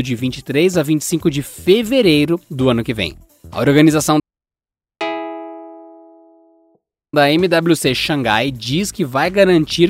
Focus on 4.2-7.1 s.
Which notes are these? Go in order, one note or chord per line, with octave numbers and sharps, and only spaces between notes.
E4 G#4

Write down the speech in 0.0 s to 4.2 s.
de 23 a 25 de fevereiro do ano que vem. A organização